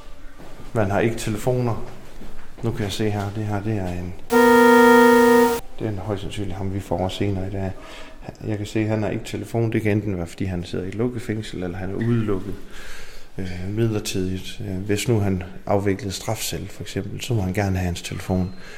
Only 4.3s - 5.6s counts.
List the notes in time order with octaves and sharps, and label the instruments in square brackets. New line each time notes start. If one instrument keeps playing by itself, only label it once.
[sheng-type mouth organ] B3 A#4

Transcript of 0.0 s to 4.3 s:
Man har ikke telefoner. Nu kan jeg se her, det her det er en,